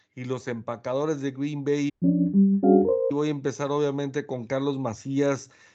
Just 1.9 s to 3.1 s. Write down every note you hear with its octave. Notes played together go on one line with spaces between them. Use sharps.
F3 C#4 D4
G3
G3 C#4 D4 F#4 G#4 F5
A#4 C5